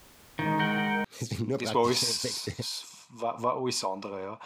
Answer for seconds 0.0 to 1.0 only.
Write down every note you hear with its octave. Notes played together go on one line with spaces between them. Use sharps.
D#3 G#3
A#4 F#5 G5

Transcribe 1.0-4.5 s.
Deswegen nur das war alles, war, war alles andere, ja.